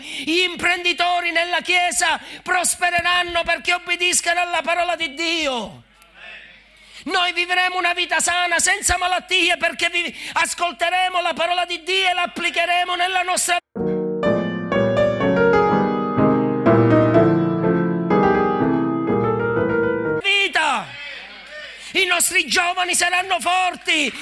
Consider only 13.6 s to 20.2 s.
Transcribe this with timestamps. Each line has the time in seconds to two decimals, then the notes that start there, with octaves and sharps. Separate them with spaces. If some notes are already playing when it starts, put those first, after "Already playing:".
13.76 D#3 F#3 A#3
14.23 A2 F3 G#3 B3 D5
14.71 A#2 G3 B3 C#5
14.97 D5
15.20 C#3 F#3 A3 C#5
15.36 A#4
15.53 G#4
15.69 D#3 G3 B3
16.17 C3 D#3 G#3
16.66 A#2 G3 B3 E4
16.90 D#4
17.14 D3 F3 A3 E4
17.63 C#3 F3 A3
18.10 D#3 G3 B3 G#4
18.23 G4
18.35 G#4
18.60 C3 E3 A3
19.07 A#2 G3 A#3 G#4
19.24 A4
19.39 A#4
19.56 A2 E3 G3 A#3 B4
19.69 A#4
19.83 B4
20.05 D#3 A#4